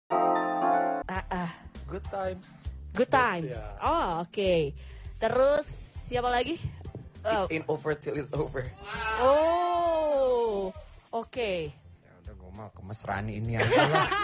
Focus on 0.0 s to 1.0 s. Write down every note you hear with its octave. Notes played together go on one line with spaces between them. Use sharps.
F3 A3 C4 D#4 A#5
A5
A3 C#4 F4 G5
F#5